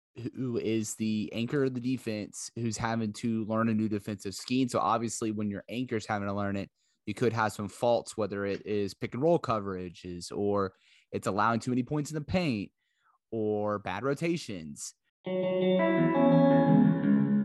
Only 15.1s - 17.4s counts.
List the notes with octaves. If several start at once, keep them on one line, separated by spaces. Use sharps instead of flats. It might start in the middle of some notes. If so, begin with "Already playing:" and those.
F#3
F#3
F#3
E4
E2
C#4
C#4
E2
C#2
C#2
C#2